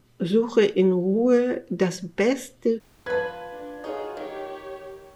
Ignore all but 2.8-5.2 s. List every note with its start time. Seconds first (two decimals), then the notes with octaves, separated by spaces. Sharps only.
3.06 F4 B4 A5 B5 G#6
3.52 D4
3.84 D#4 F4 F#4 G#4 C#5
4.17 D#3 G4 C#5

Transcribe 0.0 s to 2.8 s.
Suche in Ruhe das Beste